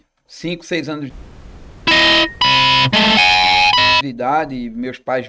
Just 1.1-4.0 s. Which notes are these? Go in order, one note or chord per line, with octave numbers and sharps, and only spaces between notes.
E4 D#5
C3 B5
G#3 A3
F#5 G#5
D#5 B5